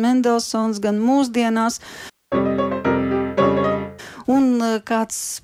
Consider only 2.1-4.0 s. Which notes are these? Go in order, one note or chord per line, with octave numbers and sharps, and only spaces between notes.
F2 C3 G3 C#5
D#5
C#5
C5
F2 C3 G3 A#4
G4
F2 C#3 G3 C#5
C#5
D#5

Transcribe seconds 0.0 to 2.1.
Mendelsons, gan mūsdienās.